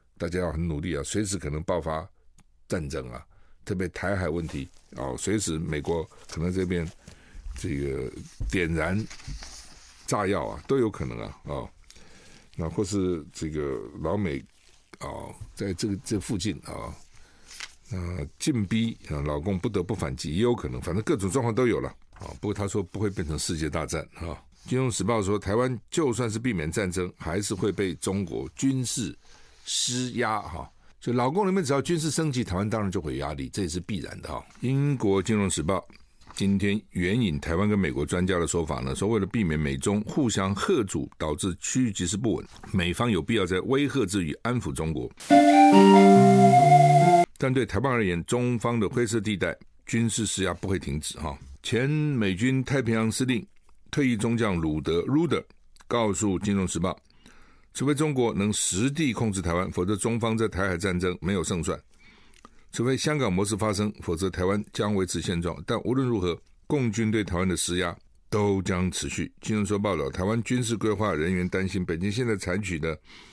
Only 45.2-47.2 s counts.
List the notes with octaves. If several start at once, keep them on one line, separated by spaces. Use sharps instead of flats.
D4 F5
F5
G5
G3 A#5
F5
C3
D2
F3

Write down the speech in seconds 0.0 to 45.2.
大家要很努力啊，随时可能爆发战争啊，特别台海问题哦，随时美国可能这边这个点燃炸药啊，都有可能啊，哦，那或是这个老美。哦，在这个这附近啊，那进逼啊，老公不得不反击，也有可能，反正各种状况都有了啊。不过他说不会变成世界大战啊。金融时报说，台湾就算是避免战争，还是会被中国军事施压哈。所以老共那边只要军事升级，台湾当然就会有压力，这也是必然的哈。英国金融时报今天援引台湾跟美国专家的说法呢，说为了避免美中互相吓阻，导致区域局势不稳，美方有必要在威吓之余安抚中国。